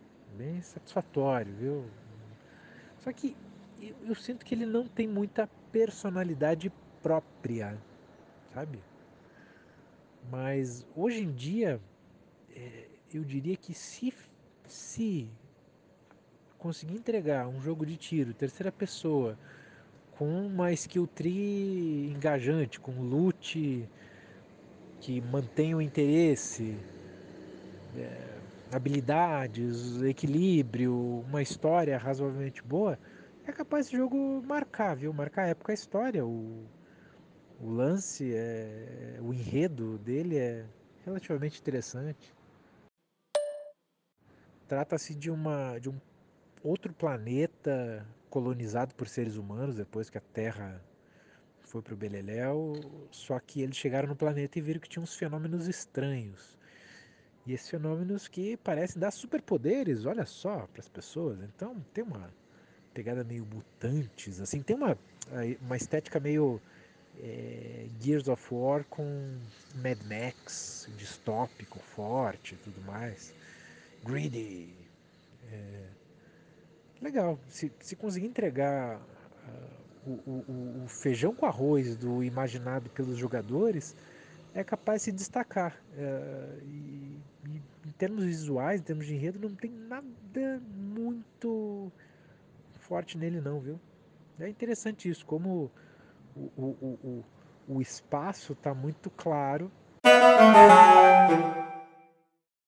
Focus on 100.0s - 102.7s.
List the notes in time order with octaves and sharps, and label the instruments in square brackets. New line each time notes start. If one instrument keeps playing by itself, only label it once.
[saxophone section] B3 [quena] D#5
[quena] F5
[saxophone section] B3 [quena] E5
[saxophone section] A3 [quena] F5
[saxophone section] G#3 [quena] A5
[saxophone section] F#3 [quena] G#5
[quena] A5
G#5
F#5
G5
[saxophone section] E3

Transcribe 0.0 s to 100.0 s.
bem satisfatório, viu? Só que eu, eu sinto que ele não tem muita personalidade própria, sabe? Mas hoje em dia, é, eu diria que se, se conseguir entregar um jogo de tiro, terceira pessoa, com uma skill tree engajante, com loot que mantém o interesse, é, habilidades, equilíbrio, uma história razoavelmente boa, é capaz esse jogo marcar, viu? Marcar a época a história. O, o lance, é, o enredo dele é relativamente interessante. Trata-se de uma de um outro planeta colonizado por seres humanos depois que a Terra foi para o Beleléu, só que eles chegaram no planeta e viram que tinha uns fenômenos estranhos. E esses fenômenos que parecem dar superpoderes, olha só, para as pessoas. Então tem uma pegada meio mutantes, assim, tem uma, uma estética meio é, Gears of War com Mad Max, distópico, forte e tudo mais. Greedy. É, legal, se, se conseguir entregar uh, o, o, o feijão com arroz do imaginado pelos jogadores, é capaz de se destacar. É, e, e, em termos visuais, em termos de enredo, não tem nada muito forte nele não, viu? É interessante isso, como o, o, o, o espaço está muito claro